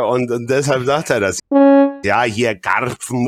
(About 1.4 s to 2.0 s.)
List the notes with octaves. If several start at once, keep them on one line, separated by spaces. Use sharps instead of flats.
C#4